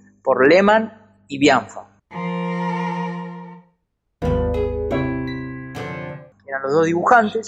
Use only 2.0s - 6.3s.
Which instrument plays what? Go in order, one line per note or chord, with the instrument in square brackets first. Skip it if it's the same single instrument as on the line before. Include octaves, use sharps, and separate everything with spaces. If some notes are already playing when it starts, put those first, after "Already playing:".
[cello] F3 A#4
[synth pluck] G1 D#2 G#2 [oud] F3 G3 [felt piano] B3
[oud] G#4
[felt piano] C3 E4 [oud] C#5
[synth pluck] B6
[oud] F#2 D3 F3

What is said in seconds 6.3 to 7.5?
Eran los dos dibujantes.